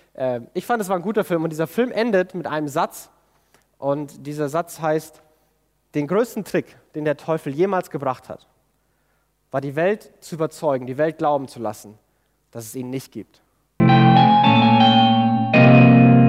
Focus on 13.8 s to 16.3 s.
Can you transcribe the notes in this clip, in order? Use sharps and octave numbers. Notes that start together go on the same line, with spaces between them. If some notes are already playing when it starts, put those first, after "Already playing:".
Already playing: C3 F3 A3 C4 E4
G5
G#5
A#2 F#3 A3 C#4 A5
G#5
G5
C2 C3 F3 A#3 D#5